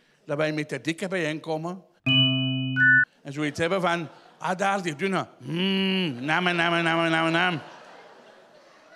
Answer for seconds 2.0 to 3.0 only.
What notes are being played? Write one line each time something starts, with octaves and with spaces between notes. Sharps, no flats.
C3 D#7 F#7
F#6 A6